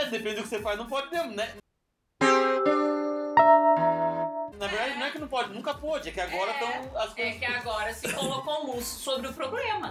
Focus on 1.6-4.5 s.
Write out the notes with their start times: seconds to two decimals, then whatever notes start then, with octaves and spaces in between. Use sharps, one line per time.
2.21 C4 G4 G#4
2.66 D4
3.37 E5 A#5
3.77 E2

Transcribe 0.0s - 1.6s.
é, depende do que você faz, não pode mesmo, né?